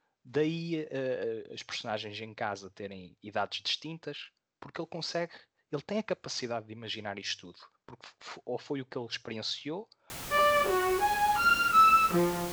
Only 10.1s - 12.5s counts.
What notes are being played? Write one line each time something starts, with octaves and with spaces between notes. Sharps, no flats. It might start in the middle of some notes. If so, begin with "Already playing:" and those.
D5
F#4
G#5
F6
E6
F3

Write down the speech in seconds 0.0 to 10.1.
daí uh, as personagens em casa terem idades distintas, porque ele consegue, ele tem a capacidade de imaginar isto tudo, porque ou foi o que ele experienciou,